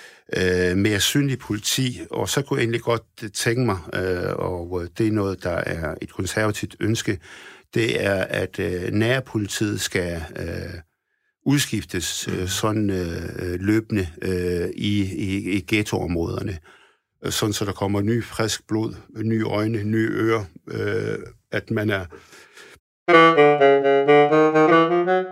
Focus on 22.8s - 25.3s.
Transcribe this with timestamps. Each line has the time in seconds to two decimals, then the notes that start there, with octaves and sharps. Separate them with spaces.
23.09 F3
23.13 E3
23.37 D3
23.60 C#3
23.83 C#3
24.07 D3
24.31 D#3
24.54 D#3
24.67 F3
24.71 E3
24.89 F3
25.07 F#3